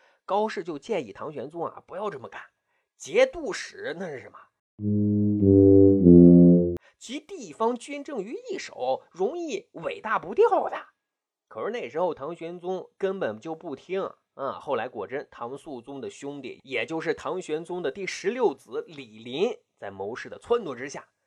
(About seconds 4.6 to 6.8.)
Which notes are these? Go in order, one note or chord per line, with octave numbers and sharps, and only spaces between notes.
G#2
G2
F2